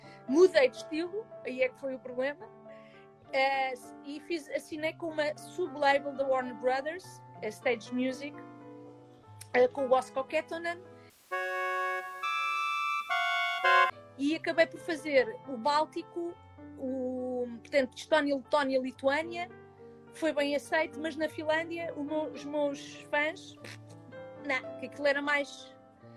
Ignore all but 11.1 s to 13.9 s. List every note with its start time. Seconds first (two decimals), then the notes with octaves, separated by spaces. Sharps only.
11.32 F#4 C#5
12.23 D6 E6
13.10 F5 F#5 C#6
13.64 F#4 C5 C#5 F5 F#5 C6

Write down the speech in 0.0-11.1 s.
mudei de estilo, aí é que foi o problema, uh, e fiz, assinei com uma sublabel da Warner Brothers, a Stage Music, uh, com o Oscar Ketonen,